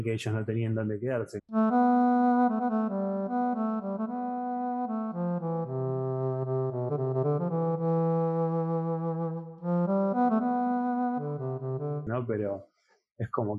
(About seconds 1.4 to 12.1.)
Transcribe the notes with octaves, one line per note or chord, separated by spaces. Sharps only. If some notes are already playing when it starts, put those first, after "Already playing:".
A3
B3
A3
B3
A3
G3
B3
A3
G3
A3
B3
A3
F3
E3
C3
C3
B2
D3
C3
C3
D3
F3
E3
E3
F3
G3
B3
A3
B3
D3
C3
C3
D3